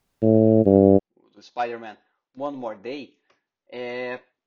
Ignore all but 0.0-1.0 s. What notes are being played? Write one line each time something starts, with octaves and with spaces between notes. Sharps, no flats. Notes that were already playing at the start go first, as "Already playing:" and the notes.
A2
G2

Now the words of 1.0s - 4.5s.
do Spider-Man One More Day, é,